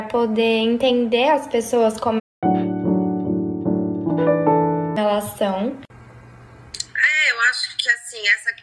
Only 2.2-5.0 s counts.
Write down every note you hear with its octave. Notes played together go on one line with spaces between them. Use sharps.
A2 F#3 D4 F#5
A2 F#3 D4
A2 F#3 D4
A2 F#3 D4
E3 D4
B4
D5
E3 D4 A4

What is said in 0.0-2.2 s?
poder entender as pessoas como